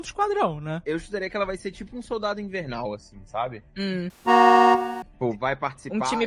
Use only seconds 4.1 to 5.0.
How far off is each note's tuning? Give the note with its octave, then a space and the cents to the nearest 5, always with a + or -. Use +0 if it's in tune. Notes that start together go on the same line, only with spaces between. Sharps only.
A#3 +30 F#4 +0 A#5 +0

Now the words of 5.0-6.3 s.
Tipo, vai participar. Um time